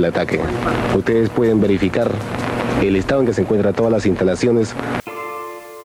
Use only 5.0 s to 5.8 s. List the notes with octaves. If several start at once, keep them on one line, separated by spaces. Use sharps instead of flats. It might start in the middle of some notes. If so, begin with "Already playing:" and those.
F4 A4 D5 C6 D6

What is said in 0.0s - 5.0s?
al ataque. Ustedes pueden verificar el estado en que se encuentran todas las instalaciones,